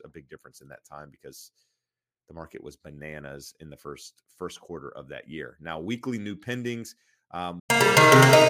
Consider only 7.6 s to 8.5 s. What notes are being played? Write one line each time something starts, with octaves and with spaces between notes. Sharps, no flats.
A#3
G3
D#3
C3
A#3
D#4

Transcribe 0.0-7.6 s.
a big difference in that time because the market was bananas in the first first quarter of that year. Now weekly new pendings um,